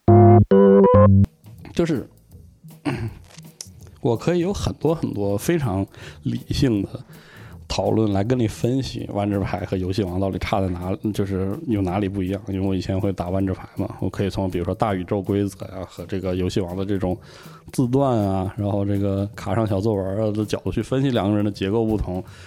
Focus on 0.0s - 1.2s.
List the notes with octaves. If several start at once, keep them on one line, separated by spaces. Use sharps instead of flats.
G#2 F4
G3 B4
B4
G2 C5